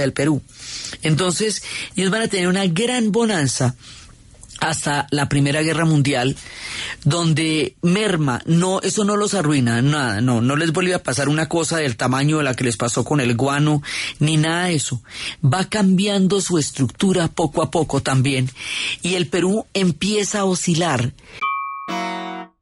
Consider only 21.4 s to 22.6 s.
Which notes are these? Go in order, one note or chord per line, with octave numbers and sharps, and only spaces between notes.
C#6 D#6 D7
F#3 A#3 E4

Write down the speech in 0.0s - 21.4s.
del Perú. Entonces, ellos van a tener una gran bonanza hasta la Primera Guerra Mundial, donde merma, no, eso no los arruina, nada, no, no les vuelve a pasar una cosa del tamaño de la que les pasó con el guano, ni nada de eso. Va cambiando su estructura poco a poco también, y el Perú empieza a oscilar